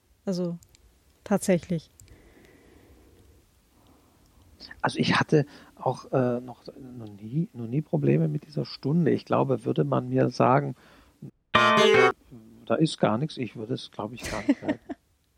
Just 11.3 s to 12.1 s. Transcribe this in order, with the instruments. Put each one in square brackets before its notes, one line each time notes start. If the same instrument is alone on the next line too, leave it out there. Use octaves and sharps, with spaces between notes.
[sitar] A#2 [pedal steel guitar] A3 D#5 D6 [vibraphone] C6
[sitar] G#3 [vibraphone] G4 A4
[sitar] B2 [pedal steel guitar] C4 F#4